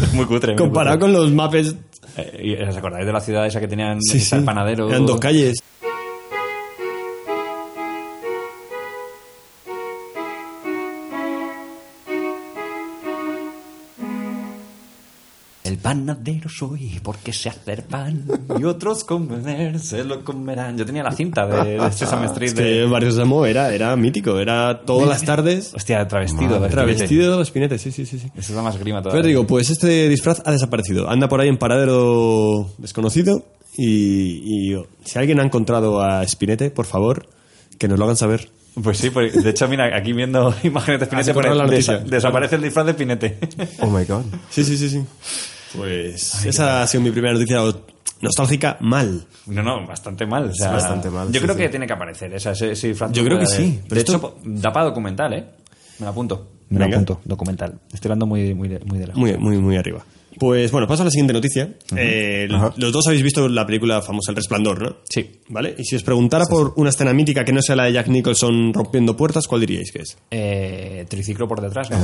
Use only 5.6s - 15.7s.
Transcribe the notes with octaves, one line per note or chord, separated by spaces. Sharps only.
F#4 A#4
G#4 B4
F#4 A#4
E4 G#4
E4 G#4
F#4 A#4
G#4 B4
F#4 A#4
E4 G#4
D#4 F#4
C#4 E4
D#4 F#4
E4 G#4
D#4 F#4
G#3 B3